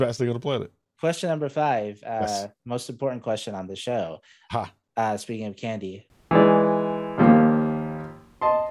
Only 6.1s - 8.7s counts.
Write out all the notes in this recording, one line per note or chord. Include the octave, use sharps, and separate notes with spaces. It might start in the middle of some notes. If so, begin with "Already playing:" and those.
E3 G#3 D#4 D5
D#2 F3 G3 A#3
D#5 A5 C6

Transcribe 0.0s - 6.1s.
best thing on the planet. question number five. Uh, Yes. Most important question on the show. Ha. Uh, speaking of candy,